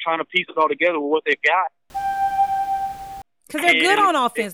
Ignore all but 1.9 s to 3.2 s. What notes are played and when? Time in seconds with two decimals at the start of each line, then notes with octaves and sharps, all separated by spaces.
1.95 G5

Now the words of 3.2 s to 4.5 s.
Because they're good on offense.